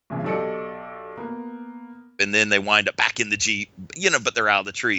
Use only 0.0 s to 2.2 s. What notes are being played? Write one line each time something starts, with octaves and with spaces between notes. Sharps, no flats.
C2 A#2 C#3 E3
B1 G4 A4 D5 D#5 C#7
A#3 B3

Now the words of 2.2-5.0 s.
and then they wind up back in the jeep. You know, but they're out of the tree.